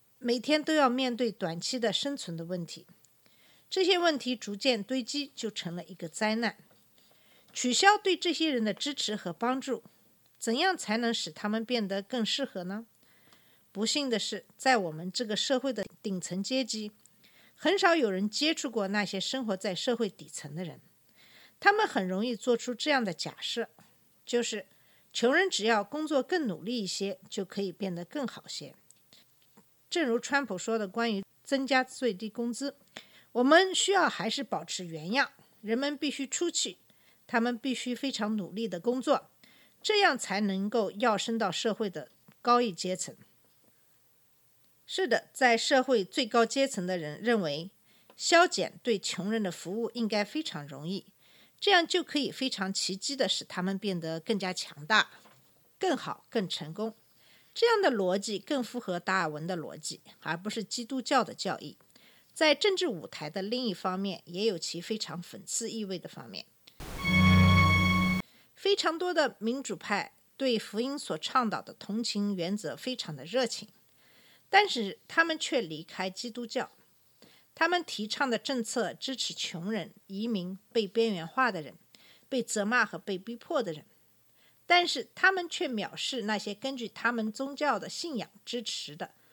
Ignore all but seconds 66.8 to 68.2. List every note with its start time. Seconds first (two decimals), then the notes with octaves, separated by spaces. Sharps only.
67.01 F#2 D#3 F#3 C#6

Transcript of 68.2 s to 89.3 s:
非常多的民主派对福音所倡导的同情原则非常的热情，但是他们却离开基督教。他们提倡的政策支持穷人、移民、被边缘化的人。被责骂和被逼迫的人，但是他们却藐视那些根据他们宗教的信仰支持的